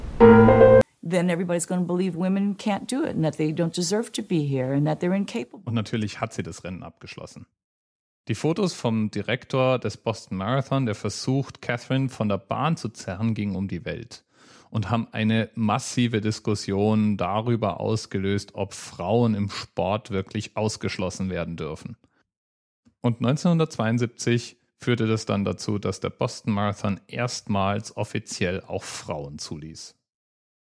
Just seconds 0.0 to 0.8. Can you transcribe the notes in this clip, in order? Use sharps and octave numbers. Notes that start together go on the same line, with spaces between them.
A2 A#4
A2 C5
C5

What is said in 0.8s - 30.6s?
then everybody's going to believe women can't do it and that they don't deserve to be here and that they're incapable. Und natürlich hat sie das Rennen abgeschlossen. Die Fotos vom Direktor des Boston Marathon, der versucht, Catherine von der Bahn zu zerren, gingen um die Welt und haben eine massive Diskussion darüber ausgelöst, ob Frauen im Sport wirklich ausgeschlossen werden dürfen. Und 1972 führte das dann dazu, dass der Boston Marathon erstmals offiziell auch Frauen zuließ.